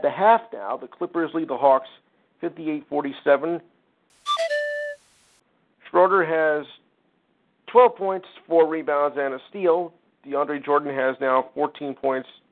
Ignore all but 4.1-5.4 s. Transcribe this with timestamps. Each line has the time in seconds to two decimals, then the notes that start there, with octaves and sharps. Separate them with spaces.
4.27 D6
4.38 E5
4.49 D5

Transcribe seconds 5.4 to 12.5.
Schroeder has 12 points, 4 rebounds, and a steal. DeAndre Jordan has now 14 points,